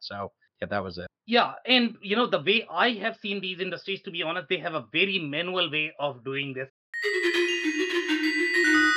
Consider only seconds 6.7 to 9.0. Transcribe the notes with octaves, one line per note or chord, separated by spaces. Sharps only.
A#6
G#4 B6
F#4
F4
F4 D#7
F7
D#4
F#4
F#4
F4
D#4
D#4 B6
F4
F4 A#6
D#4 F#6
D#6